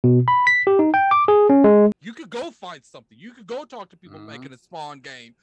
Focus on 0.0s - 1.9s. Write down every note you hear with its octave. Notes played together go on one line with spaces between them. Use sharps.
B2
B5
B6
G4
D#4
G5
D6
G#4
C#4
G#3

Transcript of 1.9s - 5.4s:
You could go find something. You could go talk to people Mhm. making a Spawn game.